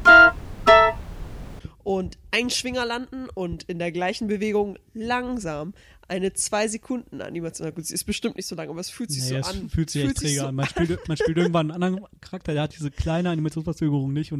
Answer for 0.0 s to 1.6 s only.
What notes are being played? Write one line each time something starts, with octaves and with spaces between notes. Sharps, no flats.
E4 A#4 F5 C6 F6
A4 E5 A#5 D6 E6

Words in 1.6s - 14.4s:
und einen Schwinger landen und in der gleichen Bewegung langsam eine zwei Sekunden Animation. Na Gut, sie ist bestimmt nicht so lang, aber es fühlt sich es so an. fühlt sich echt träge so an. Man spielt, man spielt irgendwann einen anderen Charakter, der hat diese kleine Animationsverzögerung nicht und